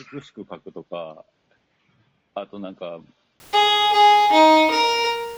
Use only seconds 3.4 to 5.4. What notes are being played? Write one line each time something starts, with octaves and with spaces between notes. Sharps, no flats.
G#4
G#4
D#4
A#4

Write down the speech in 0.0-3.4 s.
美しく描くとか、あとなんか、